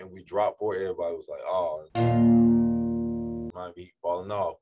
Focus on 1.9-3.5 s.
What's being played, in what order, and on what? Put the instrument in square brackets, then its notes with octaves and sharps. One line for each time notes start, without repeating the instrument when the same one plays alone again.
[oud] D#2 A#2 F4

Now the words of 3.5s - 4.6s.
Miami falling off."